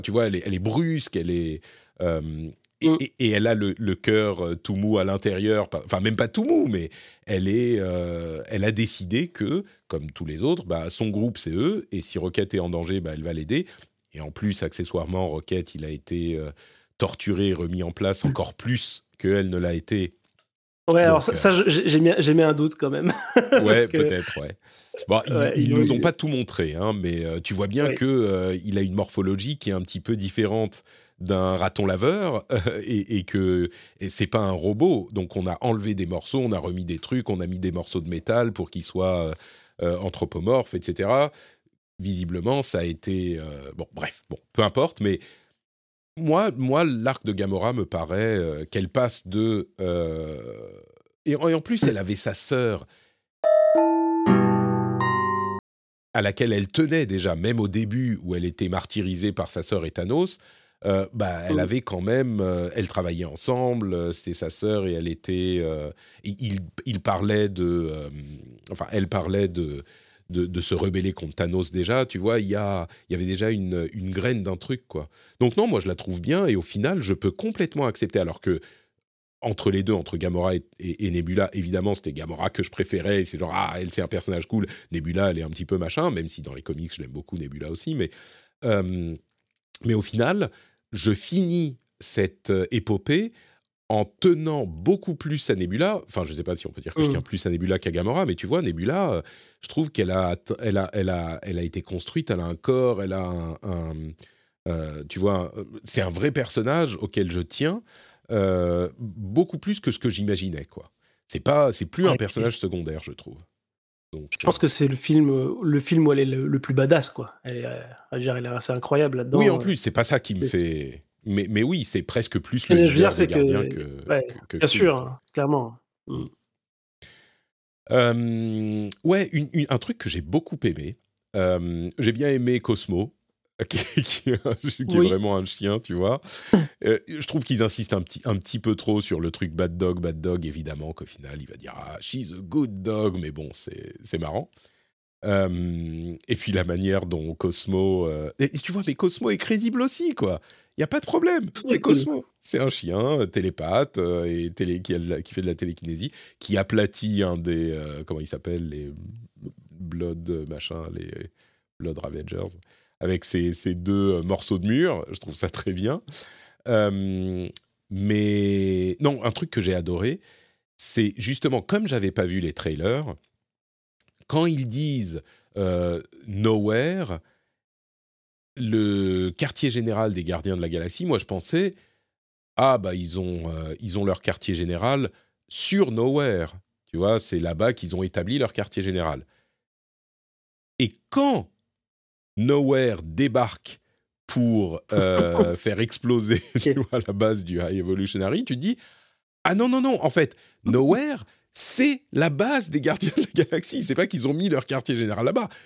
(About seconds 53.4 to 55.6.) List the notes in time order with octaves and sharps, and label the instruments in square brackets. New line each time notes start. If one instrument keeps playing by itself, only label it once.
[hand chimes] D#5 E5
E4 A5
[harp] G2 B2 G3
[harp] A#5 [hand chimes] C6